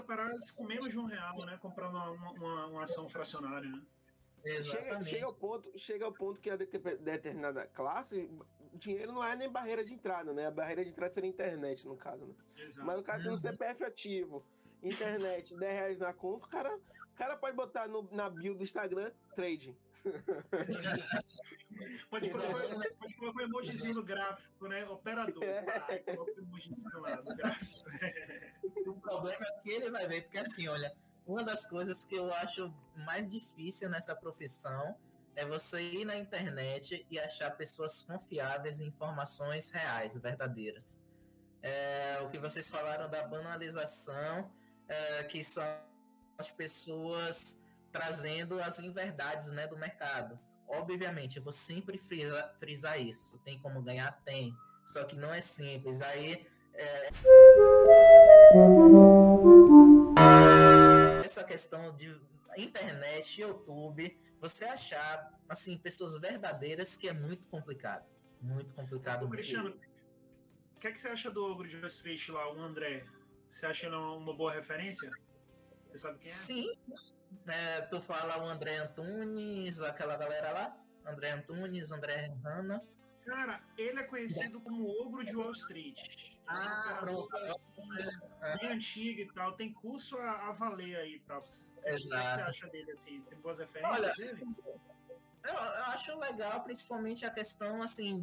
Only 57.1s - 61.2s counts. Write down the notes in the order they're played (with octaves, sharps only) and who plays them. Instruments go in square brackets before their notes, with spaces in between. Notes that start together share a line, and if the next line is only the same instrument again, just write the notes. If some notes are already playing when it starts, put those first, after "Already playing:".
[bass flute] C5
G#4
E5
D#5
F#3
E4
G3
F4
D4
[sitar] D#2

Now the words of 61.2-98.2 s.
essa questão de internet, YouTube, você achar assim pessoas verdadeiras que é muito complicado. Muito complicado. Ô, Cristiano, o que, é que você acha do Ogro de Westfield lá, o André? Você acha ele uma boa referência? Você sabe quem é? Sim. É, tu fala o André Antunes, aquela galera lá? André Antunes, André Hanna. Cara, ele é conhecido como Ogro de Wall Street. Ah, pronto. Bem antigo e tal. Tem curso a, a valer aí e tal. O que você acha dele, assim? Tem boas referências Olha, dele? Eu, eu, acho legal, principalmente a questão, assim,